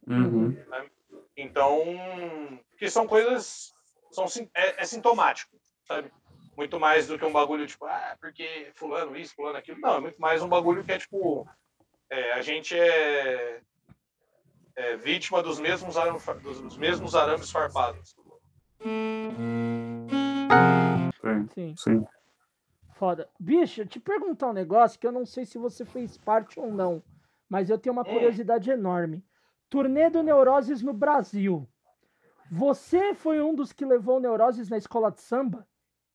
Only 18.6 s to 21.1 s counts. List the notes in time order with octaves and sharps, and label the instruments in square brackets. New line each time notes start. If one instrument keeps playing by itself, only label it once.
[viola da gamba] A3
A#2
C#4
[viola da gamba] C3 F3 [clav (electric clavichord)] G#4 A#4 F#5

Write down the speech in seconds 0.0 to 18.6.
Uhum. Então, que são coisas são, é, é sintomático, sabe? Muito mais do que um bagulho tipo, ah, porque fulano isso, fulano aquilo. Não, é muito mais um bagulho que é tipo, é, a gente é, é, vítima dos mesmos, arames, dos mesmos arames farpados.